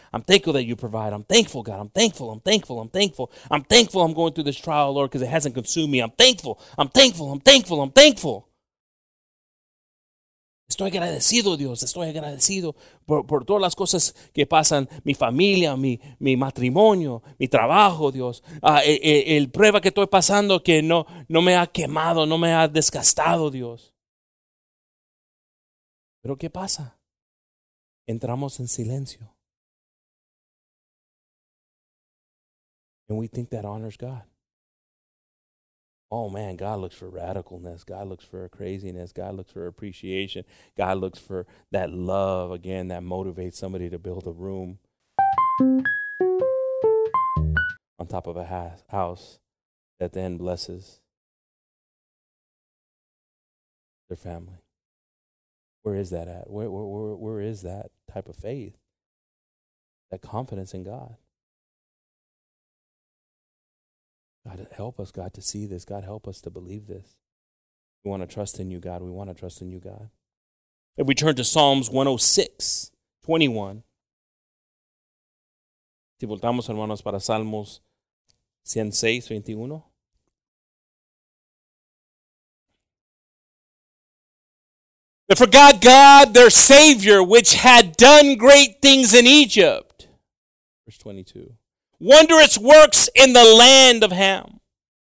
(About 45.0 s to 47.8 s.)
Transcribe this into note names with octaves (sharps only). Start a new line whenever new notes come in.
G5
C6
C4
G#6
F#4
C5
A4
C6
D#2
F#6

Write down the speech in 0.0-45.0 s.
I'm thankful that you provide. I'm thankful, God. I'm thankful. I'm thankful. I'm thankful. I'm thankful I'm going through this trial, Lord, because it hasn't consumed me. I'm thankful. I'm thankful. I'm thankful. I'm thankful. Estoy agradecido, Dios, estoy agradecido por, por, todas las cosas que pasan, mi familia, mi, mi matrimonio, mi trabajo, Dios. Ah, el, e, e, el, prueba que estoy pasando que no, no me ha quemado, no me ha desgastado, Dios. Pero ¿qué pasa? Entramos en silencio. And we think that honors God. Oh man, God looks for radicalness. God looks for craziness. God looks for appreciation. God looks for that love, again, that motivates somebody to build a room